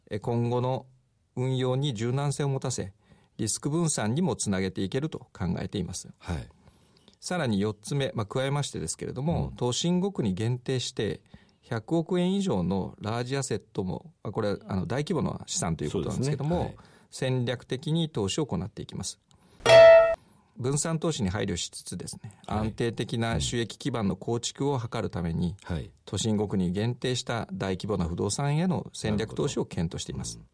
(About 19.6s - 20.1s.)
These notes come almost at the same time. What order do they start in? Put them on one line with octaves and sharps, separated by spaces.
A#4 E5 A5